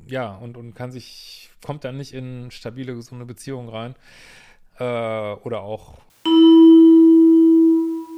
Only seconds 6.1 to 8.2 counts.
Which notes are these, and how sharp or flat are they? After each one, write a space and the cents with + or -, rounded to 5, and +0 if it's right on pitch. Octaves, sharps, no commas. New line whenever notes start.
E4 -15 B5 -20